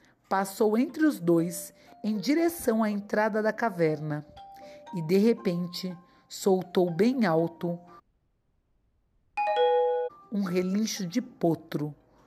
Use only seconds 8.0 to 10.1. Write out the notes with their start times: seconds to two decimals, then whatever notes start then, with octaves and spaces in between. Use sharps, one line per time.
9.37 G#5
9.47 D#5
9.56 B4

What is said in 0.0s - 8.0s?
passou entre os dois em direção à entrada da caverna. E de repente, soltou bem alto